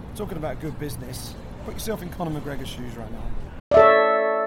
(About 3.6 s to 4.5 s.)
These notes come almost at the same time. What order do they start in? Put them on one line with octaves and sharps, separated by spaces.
D5 E5 A4 C#5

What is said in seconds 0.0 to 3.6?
Talking about good business, put yourself in Conor McGregor's shoes right now.